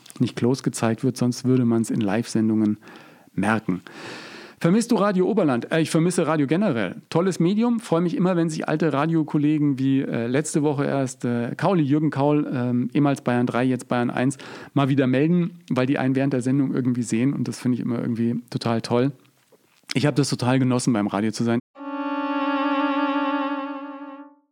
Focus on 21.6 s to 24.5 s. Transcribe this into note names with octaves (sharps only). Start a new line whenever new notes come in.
C#4 D4